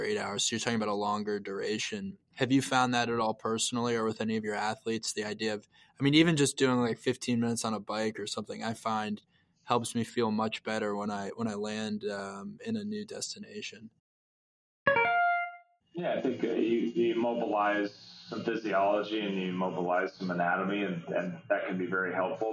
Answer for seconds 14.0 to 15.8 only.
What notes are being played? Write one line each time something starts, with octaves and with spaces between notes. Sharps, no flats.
C#5
A#4
F5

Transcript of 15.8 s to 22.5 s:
Yeah, I think uh, you, you mobilize some physiology and you mobilize some anatomy, and, and that can be very helpful.